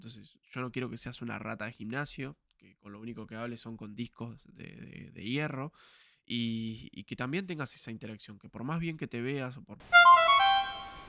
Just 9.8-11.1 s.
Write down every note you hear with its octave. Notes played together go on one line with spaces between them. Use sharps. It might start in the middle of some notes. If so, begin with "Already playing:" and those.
F5
C6
E5
C#6
G5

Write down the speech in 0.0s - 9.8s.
Entonces, yo no quiero que seas una rata de gimnasio, que con lo único que hables son con discos de hierro, y, que también tengas esa interacción, que por más bien que te veas o por